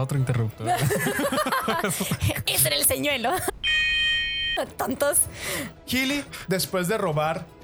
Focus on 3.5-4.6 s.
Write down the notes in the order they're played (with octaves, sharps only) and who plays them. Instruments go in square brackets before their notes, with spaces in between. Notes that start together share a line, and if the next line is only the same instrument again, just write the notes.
[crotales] A#6 C#7 D#7 G7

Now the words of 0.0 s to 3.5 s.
otro interruptor. Ese era el señuelo.